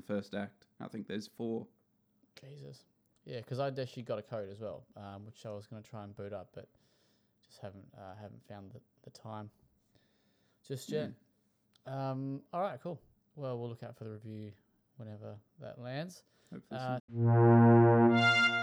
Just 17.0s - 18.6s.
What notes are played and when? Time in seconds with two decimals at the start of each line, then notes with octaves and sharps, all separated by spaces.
17.11 A#2
18.10 F5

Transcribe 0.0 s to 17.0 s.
the first act. I think there's four. Jesus. Yeah, because I actually got a code as well, um, which I was going to try and boot up, but just haven't uh, haven't found the, the time just yet. Um, all right, cool. Well, we'll look out for the review whenever that lands. Uh,